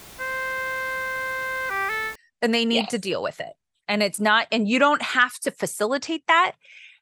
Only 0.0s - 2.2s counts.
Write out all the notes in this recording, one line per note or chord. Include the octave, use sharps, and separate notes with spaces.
C5
G4
A4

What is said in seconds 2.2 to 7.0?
and they need to deal with it and it's not and you don't have to facilitate that